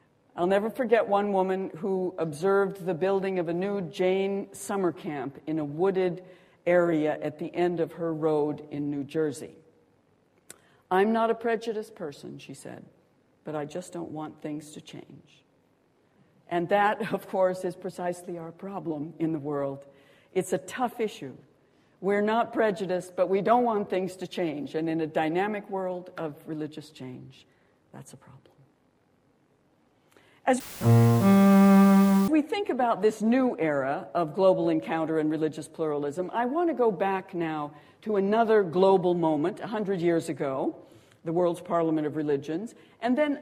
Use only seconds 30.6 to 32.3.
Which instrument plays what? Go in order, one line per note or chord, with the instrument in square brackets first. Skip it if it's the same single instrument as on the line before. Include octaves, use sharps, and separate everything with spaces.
[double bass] A#2
G3